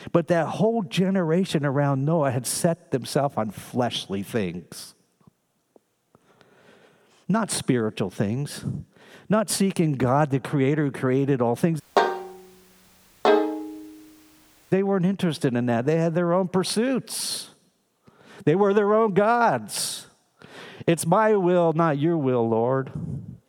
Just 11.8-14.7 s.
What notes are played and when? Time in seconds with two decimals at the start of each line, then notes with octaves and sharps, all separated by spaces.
11.97 F#3 G4 A#4
13.25 D#4 G#4 A4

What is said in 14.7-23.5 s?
They weren't interested in that. They had their own pursuits, they were their own gods. It's my will, not your will, Lord.